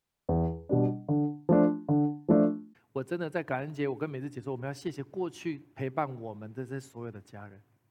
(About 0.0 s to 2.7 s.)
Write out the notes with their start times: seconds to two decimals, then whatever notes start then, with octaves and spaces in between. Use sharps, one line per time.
0.29 E2
0.69 B2 G3 D4
1.08 D3
1.49 F3 A3 D4
1.89 D3
2.29 F3 A3 D4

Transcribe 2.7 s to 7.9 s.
我真的在感恩节，我跟美智姐说，我们要谢谢过去陪伴我们的这所有的家人，